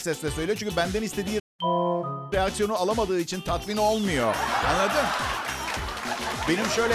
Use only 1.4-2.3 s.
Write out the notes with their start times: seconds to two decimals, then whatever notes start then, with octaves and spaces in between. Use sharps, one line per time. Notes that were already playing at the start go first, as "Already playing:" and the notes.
1.60 F3 E5 B5 G7
2.04 C#3 D#6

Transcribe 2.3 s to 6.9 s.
reaksiyonu alamadığı için tatmin olmuyor. Anladın? Benim şöyle